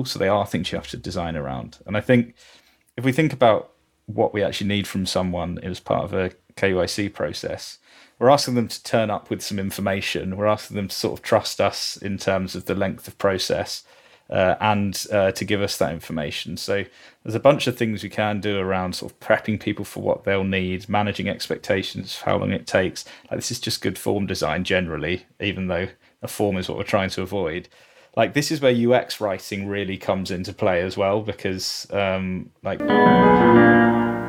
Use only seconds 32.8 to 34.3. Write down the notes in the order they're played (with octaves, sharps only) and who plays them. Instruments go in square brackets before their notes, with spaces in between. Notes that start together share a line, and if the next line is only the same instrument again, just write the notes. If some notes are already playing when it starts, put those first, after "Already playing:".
Already playing: [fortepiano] D4
[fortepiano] G#3 [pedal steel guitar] B3
[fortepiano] B1
G#4
A#2
[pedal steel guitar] A#3 [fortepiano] D4